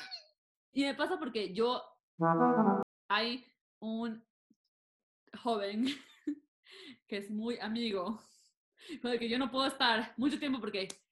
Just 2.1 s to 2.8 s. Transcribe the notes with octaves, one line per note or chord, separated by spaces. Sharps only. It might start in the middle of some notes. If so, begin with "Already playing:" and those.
E3
B3
A3
G3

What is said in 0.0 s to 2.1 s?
Y me pasa porque yo,